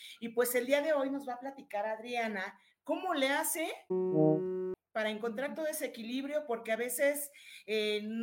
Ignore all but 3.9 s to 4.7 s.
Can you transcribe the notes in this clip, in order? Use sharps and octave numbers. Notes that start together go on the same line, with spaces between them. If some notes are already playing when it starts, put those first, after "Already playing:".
Already playing: F#3
D#3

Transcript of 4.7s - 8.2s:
para encontrar todo ese equilibrio, porque a veces eh,